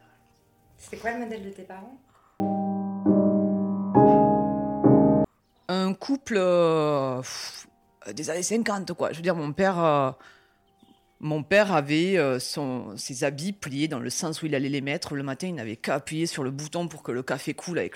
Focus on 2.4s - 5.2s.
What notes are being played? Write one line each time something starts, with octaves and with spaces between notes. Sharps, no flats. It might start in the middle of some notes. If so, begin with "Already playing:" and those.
Already playing: G#2 G3 G5
G#2 G3
D#2 C#3 G#3 G#5
D#2 C#3 G#3